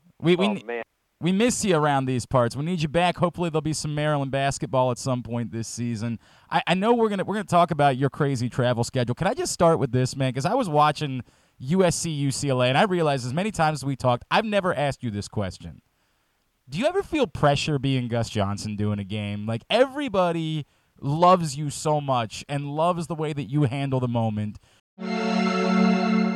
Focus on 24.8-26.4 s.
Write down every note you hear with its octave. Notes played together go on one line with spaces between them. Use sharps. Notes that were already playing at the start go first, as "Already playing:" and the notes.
F#3 A3 F5 E6 C7